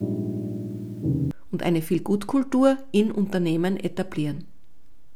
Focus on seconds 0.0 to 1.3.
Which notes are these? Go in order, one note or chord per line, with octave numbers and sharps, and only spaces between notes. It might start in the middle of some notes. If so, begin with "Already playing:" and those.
Already playing: A#1 G#2 G3
F1 D#2 C#3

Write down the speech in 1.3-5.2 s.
und eine Vielgutkultur in Unternehmen etablieren.